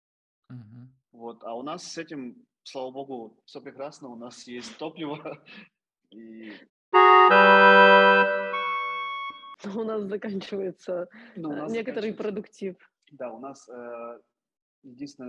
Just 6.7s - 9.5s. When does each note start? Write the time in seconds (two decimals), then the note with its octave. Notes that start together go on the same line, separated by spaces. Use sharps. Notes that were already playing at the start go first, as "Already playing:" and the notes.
6.94 F#4 G#4 A#5
7.30 G3 B4 E6 G6
8.53 C#6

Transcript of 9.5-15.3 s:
у нас заканчивается Но у э, нас некоторый заканчивается... продуктив. Да, у нас э, единственная,